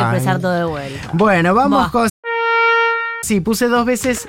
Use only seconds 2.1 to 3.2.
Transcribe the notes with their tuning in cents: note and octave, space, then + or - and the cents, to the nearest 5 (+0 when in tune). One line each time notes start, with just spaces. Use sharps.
A#4 -20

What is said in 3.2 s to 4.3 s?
Sí, puse dos veces.